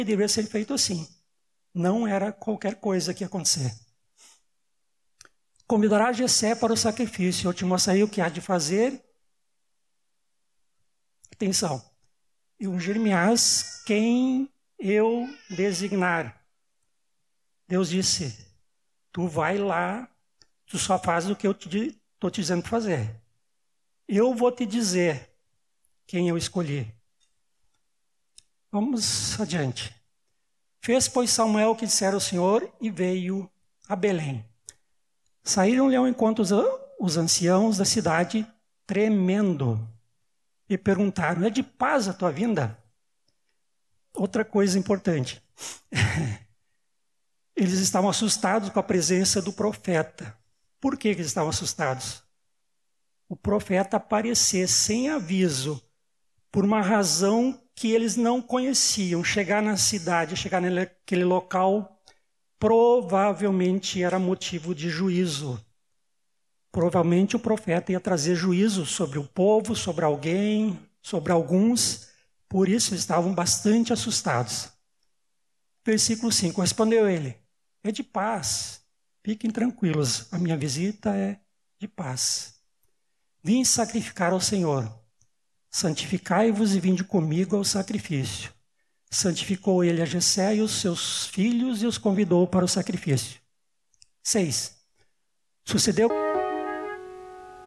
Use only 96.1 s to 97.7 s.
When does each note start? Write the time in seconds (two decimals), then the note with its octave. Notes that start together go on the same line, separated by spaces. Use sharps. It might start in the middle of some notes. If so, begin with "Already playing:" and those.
Already playing: D#4 G#4
96.19 D#5
96.34 F#4 D#5
96.49 D#4
96.65 G#4
96.80 G#4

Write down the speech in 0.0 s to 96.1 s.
deveria ser feito assim. Não era qualquer coisa que ia acontecer. Convidará Jessé para o sacrifício. Eu te mostrarei o que há de fazer. Atenção. E ungir-me-ás quem eu designar. Deus disse: Tu vai lá, tu só fazes o que eu te Estou te dizendo para fazer. Eu vou te dizer quem eu escolhi. Vamos adiante. Fez, pois, Samuel o que dissera o Senhor e veio a Belém. Saíram-lhe ao encontro os anciãos da cidade, tremendo, e perguntaram: É de paz a tua vinda? Outra coisa importante. Eles estavam assustados com a presença do profeta. Por que, eles estavam assustados? O profeta aparecer sem aviso, por uma razão que eles não conheciam. Chegar na cidade, chegar naquele local, provavelmente era motivo de juízo. Provavelmente o profeta ia trazer juízo sobre o povo, sobre alguém, sobre alguns. Por isso estavam bastante assustados. Versículo 5: Respondeu ele: É de paz Fiquem tranquilos, a minha visita é de paz. Vim sacrificar ao Senhor. Santificai-vos e vinde comigo ao sacrifício. Santificou ele a Jessé e os seus filhos e os convidou para o sacrifício. 6. Sucedeu